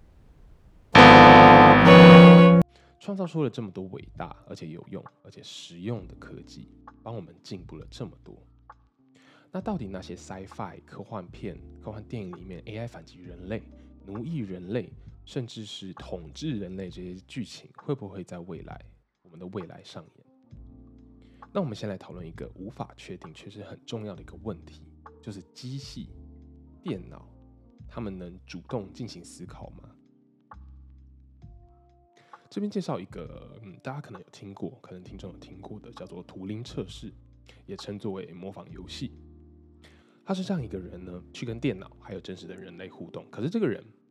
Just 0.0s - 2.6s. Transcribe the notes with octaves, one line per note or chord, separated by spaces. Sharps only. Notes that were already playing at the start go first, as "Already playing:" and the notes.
G#1 D3 F3 B3
D#3 F3 C#4 B4 C#5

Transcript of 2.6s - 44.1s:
创造出了这么多伟大而且有用而且实用的科技，帮我们进步了这么多。那到底那些 sci-fi 科幻片、科幻电影里面 AI 反击人类、奴役人类，甚至是统治人类这些剧情，会不会在未来我们的未来上演？那我们先来讨论一个无法确定却是很重要的一个问题，就是机器。电脑，他们能主动进行思考吗？这边介绍一个，嗯，大家可能有听过，可能听众有听过的，叫做图灵测试，也称作为模仿游戏。他是这样一个人呢，去跟电脑还有真实的人类互动，可是这个人